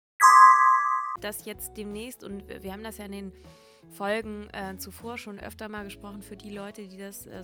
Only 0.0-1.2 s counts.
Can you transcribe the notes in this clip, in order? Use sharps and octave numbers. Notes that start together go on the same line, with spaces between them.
C6 D6 D#6 G#6 B6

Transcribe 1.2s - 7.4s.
ja. dass jetzt demnächst, und wir haben das ja in den Folgen äh, zuvor schon öfter mal gesprochen, für die Leute, die das äh,